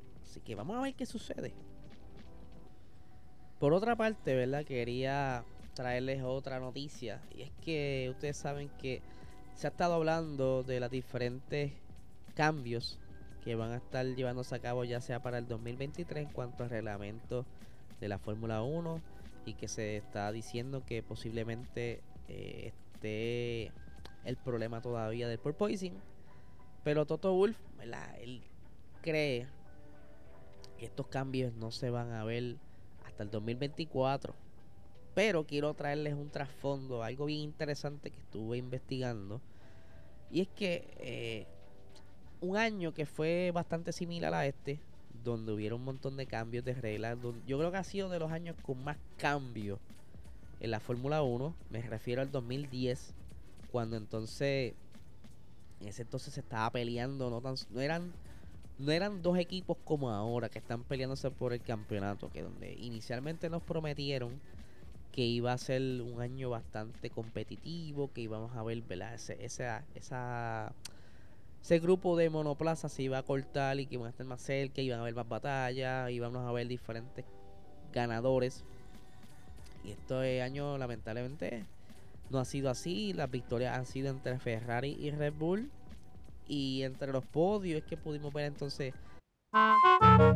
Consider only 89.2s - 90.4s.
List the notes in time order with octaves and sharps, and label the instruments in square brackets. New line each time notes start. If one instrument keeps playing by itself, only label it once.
[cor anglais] A3 [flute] C6
[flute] C6
[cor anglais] F#4
[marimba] F2 A#2 F#3 [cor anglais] A4 [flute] E6
[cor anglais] C#4 [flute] A#4 [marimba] D#5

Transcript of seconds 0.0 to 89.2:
Así que vamos a ver qué sucede. Por otra parte, ¿verdad? Quería traerles otra noticia. Y es que ustedes saben que se ha estado hablando de los diferentes cambios que van a estar llevándose a cabo ya sea para el 2023 en cuanto al reglamento de la Fórmula 1 y que se está diciendo que posiblemente eh, esté el problema todavía del porpoising. Pero Toto Wolf, ¿verdad? Él cree que estos cambios no se van a ver hasta el 2024. Pero quiero traerles un trasfondo, algo bien interesante que estuve investigando. Y es que eh, un año que fue bastante similar a este, donde hubiera un montón de cambios de reglas, yo creo que ha sido de los años con más cambios en la Fórmula 1. Me refiero al 2010, cuando entonces, en ese entonces se estaba peleando, no, tan, no eran no eran dos equipos como ahora que están peleándose por el campeonato, que donde inicialmente nos prometieron que iba a ser un año bastante competitivo, que íbamos a ver, ¿verdad? Ese, esa, esa, ese grupo de monoplazas se iba a cortar y que iban a estar más cerca, iban a haber más batallas, íbamos a ver diferentes ganadores. Y este año lamentablemente no ha sido así, las victorias han sido entre Ferrari y Red Bull y entre los podios es que pudimos ver entonces